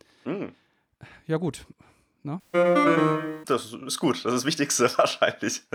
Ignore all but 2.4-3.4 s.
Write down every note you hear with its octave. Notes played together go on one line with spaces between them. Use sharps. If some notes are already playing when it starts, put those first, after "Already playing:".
F3
F3
D4
E3
D#3